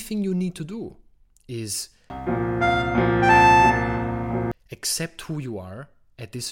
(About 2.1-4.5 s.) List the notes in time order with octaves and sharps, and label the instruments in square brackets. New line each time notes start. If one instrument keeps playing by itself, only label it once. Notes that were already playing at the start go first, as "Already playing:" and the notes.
Already playing: [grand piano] C2
A#2 F3
[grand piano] C2 [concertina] F5
[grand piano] A#2 F3
[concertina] G5
[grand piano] C2 [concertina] A5
[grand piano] A#2 F3
C2
A#2 F3